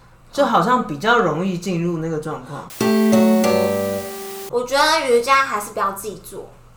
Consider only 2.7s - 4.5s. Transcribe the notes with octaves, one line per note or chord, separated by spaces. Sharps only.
A3 G4
F#3 F#4
G2 G4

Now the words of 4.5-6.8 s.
我觉得瑜伽还是不要自己做，